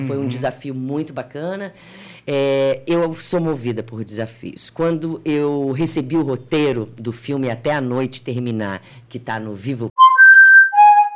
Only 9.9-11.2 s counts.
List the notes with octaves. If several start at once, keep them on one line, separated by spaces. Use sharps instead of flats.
C6
G6
G#5